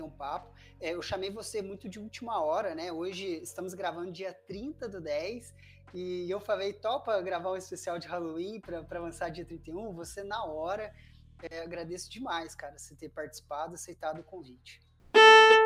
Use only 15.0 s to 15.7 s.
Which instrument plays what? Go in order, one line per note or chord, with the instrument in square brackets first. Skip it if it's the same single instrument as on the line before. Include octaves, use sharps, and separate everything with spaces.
[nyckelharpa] A4